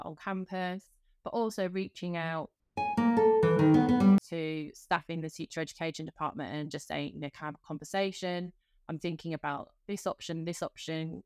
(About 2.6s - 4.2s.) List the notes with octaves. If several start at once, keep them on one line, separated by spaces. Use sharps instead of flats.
G#5
A#3
A4
E3
D#3
B3
B3
G3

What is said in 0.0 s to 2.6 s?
on campus, but also reaching out